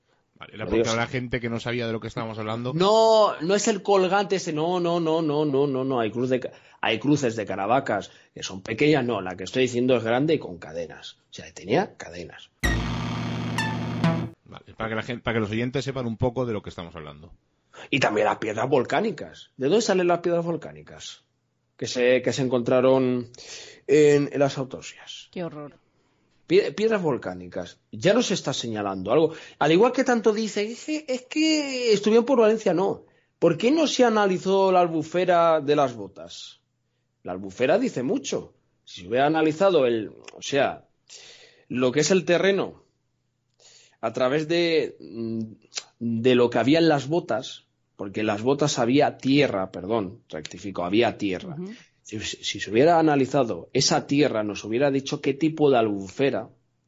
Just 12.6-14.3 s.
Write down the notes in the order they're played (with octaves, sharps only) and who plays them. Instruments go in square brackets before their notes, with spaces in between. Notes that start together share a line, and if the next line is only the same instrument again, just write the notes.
[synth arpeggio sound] A1 A#6 [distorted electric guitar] E2 A#2
[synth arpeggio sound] A5
E3